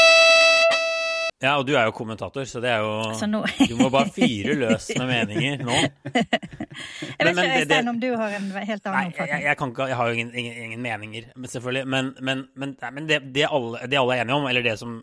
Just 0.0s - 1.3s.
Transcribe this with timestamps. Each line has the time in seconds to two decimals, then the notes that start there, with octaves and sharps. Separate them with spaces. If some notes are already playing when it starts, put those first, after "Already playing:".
Already playing: E5
0.71 E5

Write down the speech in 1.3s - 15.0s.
Ja, og du er jo kommentator, så det er jo nå Du må bare fyre løs med meninger nå. Jeg vet men ikke, det- det- Øystein, om du har en helt annen jeg, oppfatning? jeg, kan ikke, jeg har jo ingen, ingen, ingen meninger, men selvfølgelig. Men, men, men, men det, det, alle, det alle er enige om, eller det som